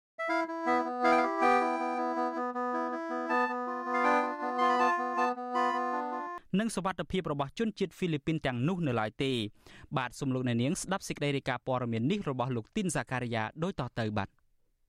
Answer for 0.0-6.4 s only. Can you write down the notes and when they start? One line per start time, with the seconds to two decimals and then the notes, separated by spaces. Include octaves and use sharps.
0.19 E5
0.29 E4 F5
0.48 E4
0.66 B3 E5
0.85 B3
1.03 E4 F5
1.11 G5
1.18 F5
1.23 G4
1.41 B3 G5
1.61 E4
1.79 B3
1.98 E4
2.16 B3
2.36 B3
2.54 B3
2.73 E4
2.92 E4
3.10 B3
3.29 B3 A5
3.49 B3
3.67 F4
3.85 B3
3.94 F5
4.04 D4 G5
4.23 F4
4.42 B3
4.58 F4 C6
4.69 B5
4.79 F4 A5
4.98 B3
5.17 B3 A5
5.36 B3
5.54 F4 B5
5.73 B3
5.92 D4
6.11 F4